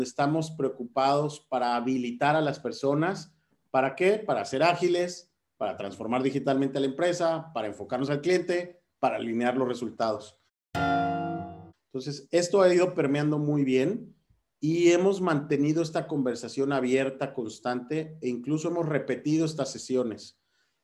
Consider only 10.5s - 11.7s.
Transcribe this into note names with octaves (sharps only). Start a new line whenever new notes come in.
F#2 E3 F5